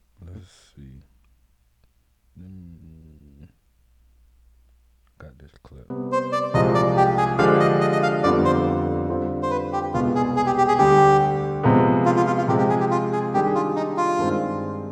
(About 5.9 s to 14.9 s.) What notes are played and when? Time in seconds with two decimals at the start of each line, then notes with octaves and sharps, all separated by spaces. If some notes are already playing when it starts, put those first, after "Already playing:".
Already playing: C3 G3 B3
6.12 C5
6.32 D5
6.54 C2 C3 F3 G#3 D#5
6.75 D5
6.97 G4
7.18 G#4
7.38 D3 F3 G#3 D4 G4 F5
7.60 D#5
7.81 D#5
7.92 D#5
8.03 F5
8.23 F2 D3 G3 B3 F4 D5
8.45 C5
9.08 D3 G3 C4 F4
9.43 C5
9.51 B4
9.73 G4
9.94 C2 B2 G#3 B3 F4
10.15 G#4
10.36 G#4
10.46 G4
10.58 G4
10.68 G#4
10.78 D2 D3 G3 G4
11.63 C3 F3 G#3 B3
12.05 F4
12.17 F4
12.27 F4
12.38 F4
12.48 C3 F3 G#3 C4 G4
12.59 G4
12.70 G#4
12.80 G4
12.91 F4
13.13 G#4
13.34 D#3 G3 D4 G4 G#4
13.55 F4
13.76 D#4
13.97 F4
14.19 G2 D#3 G#3 C4